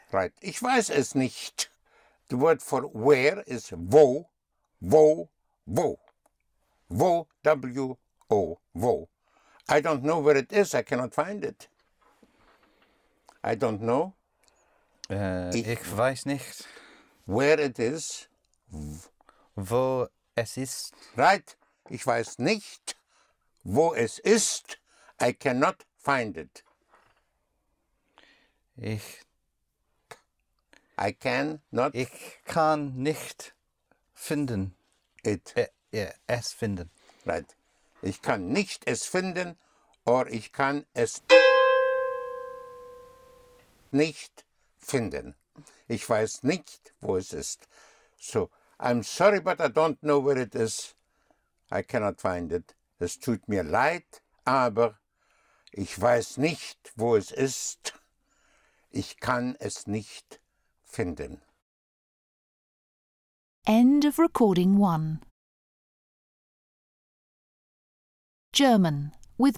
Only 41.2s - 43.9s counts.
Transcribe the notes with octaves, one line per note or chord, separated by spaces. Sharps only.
B4 C5 G#5